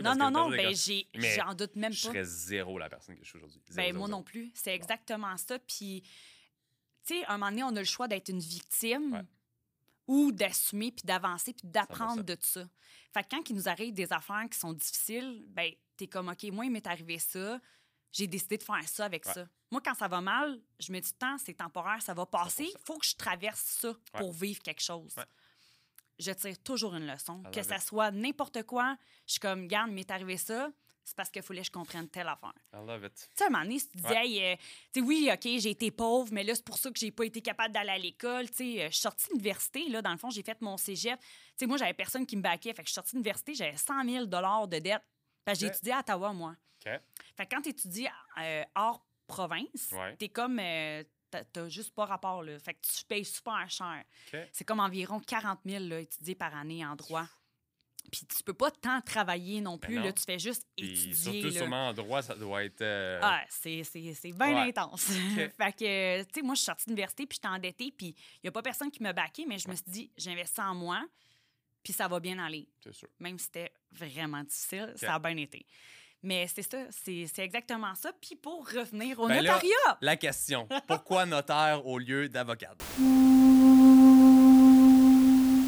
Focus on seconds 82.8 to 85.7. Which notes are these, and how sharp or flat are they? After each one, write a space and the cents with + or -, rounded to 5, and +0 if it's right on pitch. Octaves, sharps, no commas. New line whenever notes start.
C4 +0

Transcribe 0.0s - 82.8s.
Non, parce non, que non, ben, comme- j'ai, Mais j'en doute même je pas. serais zéro la personne que je suis aujourd'hui. Zéro, Ben, zéro, moi zéro. non plus. C'est exactement ça. Puis, tu sais, un moment donné, on a le choix d'être une victime Ouais. Ou d'assumer, puis d'avancer, puis d'apprendre 100%. de ça. Fait que quand il nous arrive des affaires qui sont difficiles, ben, t'es comme, OK, moi, il m'est arrivé ça. J'ai décidé de faire ça avec Ouais. ça. Moi, quand ça va mal, je me dis, temps, c'est temporaire, ça va passer. 100%. Il faut que je traverse ça pour vivre quelque chose. Ouais. Je tire toujours une leçon. Que ça it. soit n'importe quoi, je suis comme, garde, il m'est arrivé ça, c'est parce qu'il fallait que je comprenne telle affaire. I love it. Tu sais, à un moment donné, si tu disais, Ouais. hey, euh, tu sais, oui, OK, j'ai été pauvre, mais là, c'est pour ça que j'ai pas été capable d'aller à l'école. Tu sais, euh, je suis sortie de l'université, là, dans le fond, j'ai fait mon cégep. Tu sais, moi, j'avais personne qui me baquait. Fait que je suis sortie de l'université, j'avais 100 000 de dette. Que j'ai étudié à Ottawa, moi. OK. Fait que quand tu étudies euh, hors province, Ouais. t'es comme. euh, t'as- juste pas rapport, là. Fait que tu payes super cher. OK. C'est comme environ 40 000 là, étudiés par année en droit. Puis tu peux pas tant travailler non Ben plus. non. Là, tu fais juste Puis étudier. surtout, là. sûrement en droit, ça doit être. euh, Ah, c'est, c'est, c'est bien Ouais. intense. fait que, tu sais, moi, je suis sortie de l'université, puis j'étais endettée, puis il n'y a pas personne qui m'a baqué, mais je me suis dit, j'investis en moi, puis ça va bien aller. C'est sûr. Même si c'était vraiment difficile, ça a bien été. Mais c'est ça, c'est, c'est exactement ça. Puis pour revenir au Ben là, notariat, la question pourquoi notaire au lieu d'avocate?